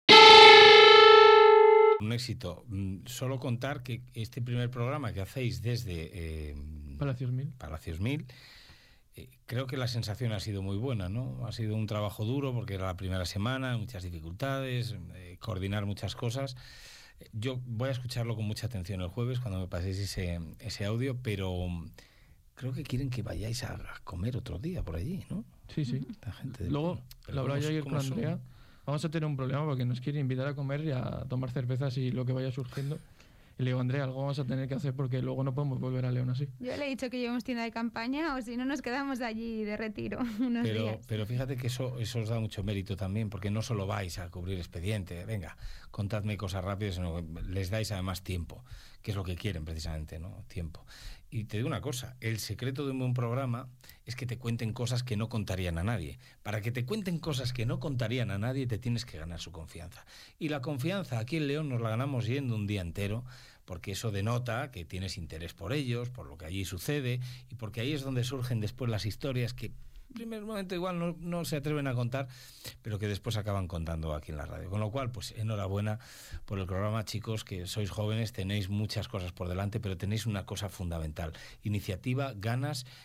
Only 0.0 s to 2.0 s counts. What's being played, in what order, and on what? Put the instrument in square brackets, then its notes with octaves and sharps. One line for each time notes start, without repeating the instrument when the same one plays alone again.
[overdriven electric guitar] G#4 A4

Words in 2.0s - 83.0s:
un éxito. Mm, Solo contar que este primer programa que hacéis desde eh, Palacios Mil. Palacios Mil, eh, creo que la sensación ha sido muy buena, ¿no? Ha sido un trabajo duro porque era la primera semana, muchas dificultades, eh, coordinar muchas cosas. Yo voy a escucharlo con mucha atención el jueves cuando me paséis ese, ese audio, pero creo que quieren que vayáis a, a comer otro día por allí, ¿no? Sí, sí. La gente Luego, hablaba ¿cómo- yo con? Andrea. Vamos a tener un problema porque nos quiere invitar a comer y a tomar cervezas y lo que vaya surgiendo. Y le digo, Andrea, algo vamos a tener que hacer porque luego no podemos volver a León así. Yo le he dicho que llevemos tienda de campaña o si no nos quedamos allí de retiro unos Pero, días. pero fíjate que eso, eso os da mucho mérito también, porque no solo vais a cubrir expediente, venga, contadme cosas rápidas, sino que les dais además tiempo, que es lo que quieren precisamente, ¿no? Tiempo. Y te digo una cosa, el secreto de un buen programa es que te cuenten cosas que no contarían a nadie. Para que te cuenten cosas que no contarían a nadie, te tienes que ganar su confianza. Y la confianza aquí en León nos la ganamos yendo un día entero, porque eso denota que tienes interés por ellos, por lo que allí sucede, y porque ahí es donde surgen después las historias que primer momento igual no, no se atreven a contar, pero que después acaban contando aquí en la radio. Con lo cual, pues enhorabuena por el programa, chicos, que sois jóvenes, tenéis muchas cosas por delante, pero tenéis una cosa fundamental, iniciativa, ganas